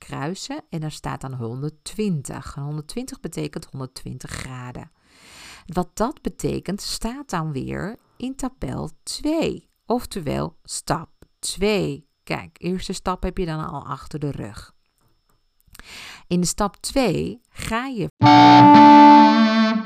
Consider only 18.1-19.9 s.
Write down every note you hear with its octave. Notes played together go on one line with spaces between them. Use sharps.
B1 D4 F#5
A3